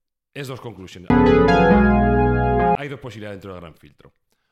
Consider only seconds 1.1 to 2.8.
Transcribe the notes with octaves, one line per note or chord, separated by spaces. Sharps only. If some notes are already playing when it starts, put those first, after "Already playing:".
Already playing: G#1 F#2 C#3 F3 B3 G#4 A4 B4
G#4 B4
F5 G#5
B1 B2 G#3
F3 G#3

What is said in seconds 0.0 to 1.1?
es dos conclusiones.